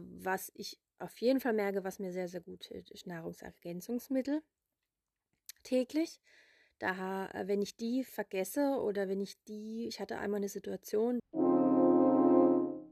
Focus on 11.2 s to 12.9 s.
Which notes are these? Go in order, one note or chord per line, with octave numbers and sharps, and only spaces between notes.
F2 C#3 F3 C4 D#4